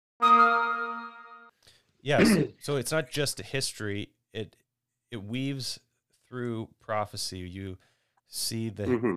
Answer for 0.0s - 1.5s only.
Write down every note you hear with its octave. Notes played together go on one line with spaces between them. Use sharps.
A#3 D#6
F6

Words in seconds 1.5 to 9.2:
Yes. so it's not just a history. It it weaves through prophecy. You see the Mhm.